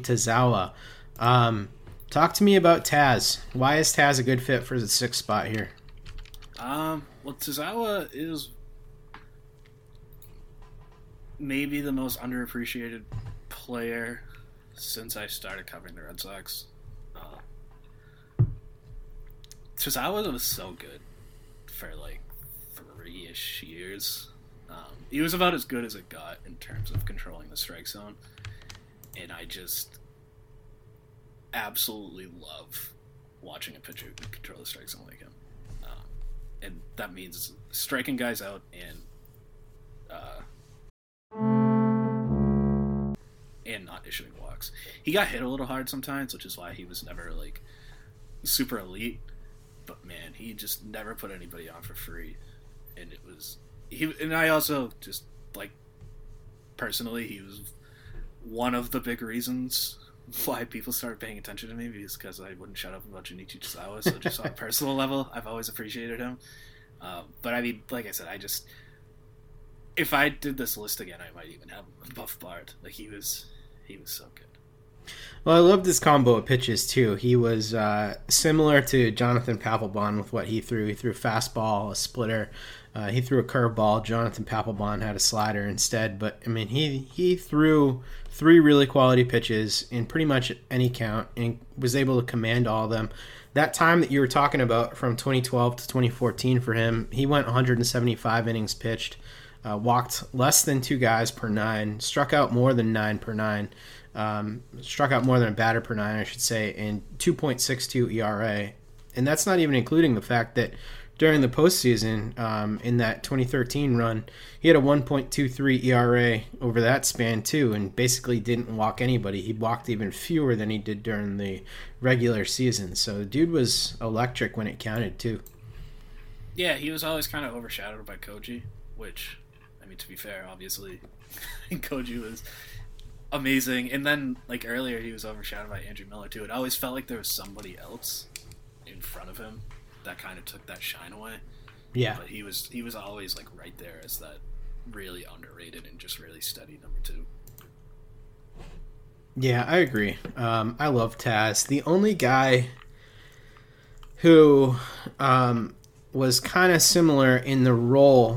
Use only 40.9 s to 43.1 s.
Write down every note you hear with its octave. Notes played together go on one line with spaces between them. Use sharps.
C3 A3
C#2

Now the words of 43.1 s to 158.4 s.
and not issuing walks. He got hit a little hard sometimes, which is why he was never like super elite. But man, he just never put anybody on for free, and it was he. And I also just like personally, he was one of the big reasons why people started paying attention to me because I wouldn't shut up about Junichi Tazawa. So just on a personal level, I've always appreciated him. Um, but I mean, like I said, I just if I did this list again, I might even have Buff Bard. Like he was, he was so good. Well, I loved his combo of pitches too. He was uh, similar to Jonathan Papelbon with what he threw. He threw fastball, a splitter. Uh, he threw a curveball. Jonathan Papelbon had a slider instead. But I mean, he he threw three really quality pitches in pretty much any count and was able to command all of them. That time that you were talking about from 2012 to 2014 for him, he went 175 innings pitched, uh, walked less than two guys per nine, struck out more than nine per nine um, struck out more than a batter per nine, I should say, and 2.62 ERA. And that's not even including the fact that during the postseason, um, in that 2013 run, he had a 1.23 ERA over that span too, and basically didn't walk anybody. He walked even fewer than he did during the regular season. So the dude was electric when it counted too. Yeah, he was always kind of overshadowed by Koji, which, I mean, to be fair, obviously, Koji was amazing. And then like earlier, he was overshadowed by Andrew Miller too. It always felt like there was somebody else in front of him that kind of took that shine away. Yeah, but he was he was always like right there as that really underrated and just really steady number two. Yeah, I agree. Um, I love Taz. The only guy who um, was kind of similar in the role